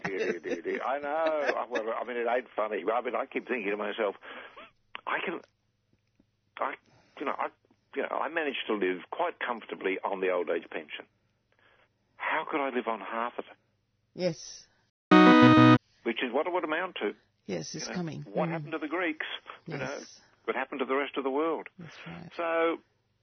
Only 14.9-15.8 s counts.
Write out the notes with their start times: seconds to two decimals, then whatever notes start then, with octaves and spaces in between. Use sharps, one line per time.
15.11 F#3 D#4
15.26 B3
15.42 B2
15.57 B2